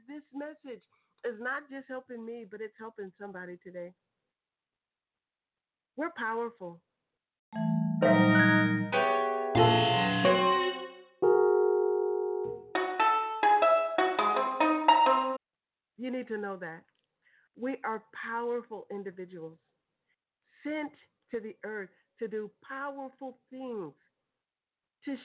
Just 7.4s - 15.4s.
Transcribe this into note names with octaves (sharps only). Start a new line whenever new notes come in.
E3 G3 A3
A#2 F#3 G3 D#4 A#4 C5 E5
F#6 G#6
B3 G4 G#4 C#5 E5
A#2 F3 A4 B4 F5
F#3 C6
C4 F#4 C#5
F#4 G#4 A#4
F#4
A4
G#4
E5
F#4
G#3
C4
D#4
A#5
C4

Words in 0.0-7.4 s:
this message is not just helping me, but it's helping somebody today. We're powerful.